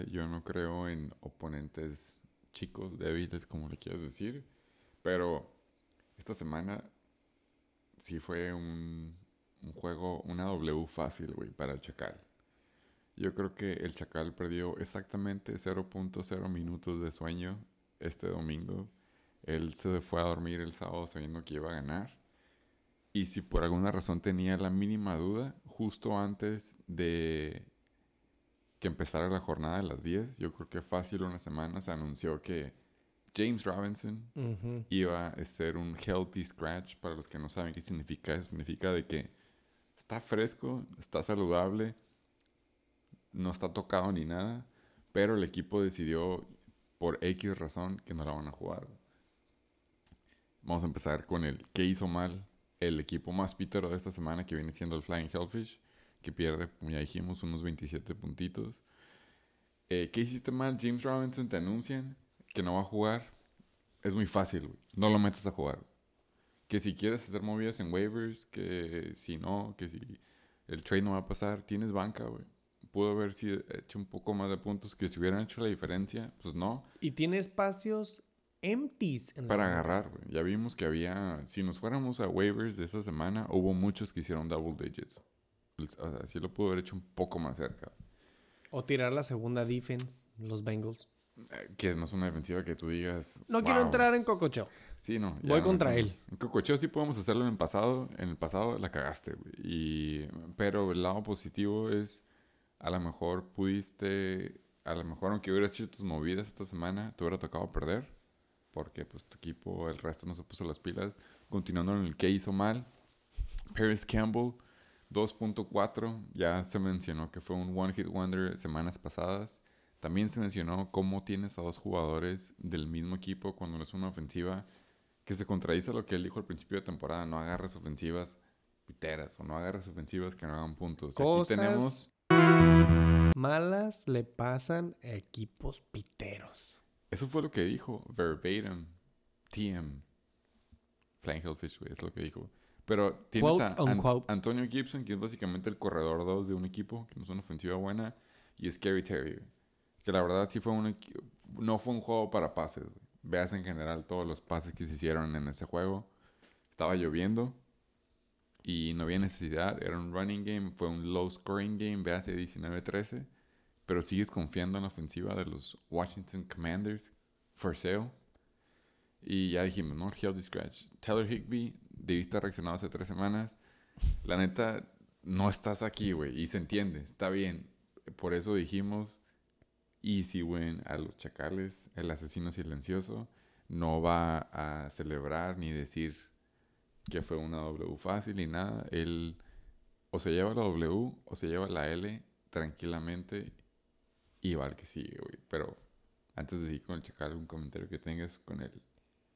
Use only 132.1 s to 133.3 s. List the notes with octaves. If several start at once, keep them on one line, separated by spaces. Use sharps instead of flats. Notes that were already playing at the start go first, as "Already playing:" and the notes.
E3 F#4
F4
F#4
E2
E2